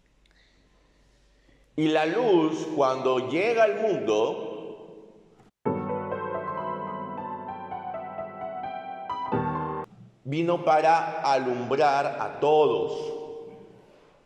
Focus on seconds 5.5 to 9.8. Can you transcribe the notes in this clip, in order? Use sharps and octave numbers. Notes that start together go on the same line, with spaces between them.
G2 D#3 F#3 B3 A4
B4
C5
E5
C6
B5
B5
A5
G5
F#5
E5
E5
F#5
G5
B5
B5
D#2 D#3 G3 B3 A5
C6